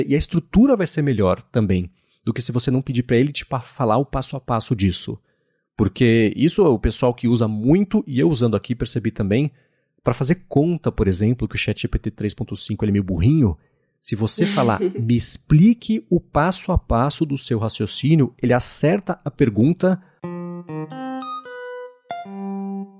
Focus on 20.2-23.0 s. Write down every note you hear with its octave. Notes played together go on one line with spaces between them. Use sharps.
F3
D#3
C4
D#6
B4
F5
G3